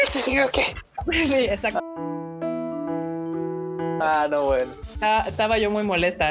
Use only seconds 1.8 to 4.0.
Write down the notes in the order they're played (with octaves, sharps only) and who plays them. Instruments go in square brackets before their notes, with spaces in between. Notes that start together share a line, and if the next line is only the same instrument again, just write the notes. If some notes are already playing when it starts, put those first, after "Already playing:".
Already playing: [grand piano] E4
[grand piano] E3 [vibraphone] D4
[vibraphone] B3 [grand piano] E4
[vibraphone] D4
[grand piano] E3
[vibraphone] E4
E4
[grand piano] E3 [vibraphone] F#4
[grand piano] E3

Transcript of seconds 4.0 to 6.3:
Ah, no, bueno. Estaba, yo muy molesta.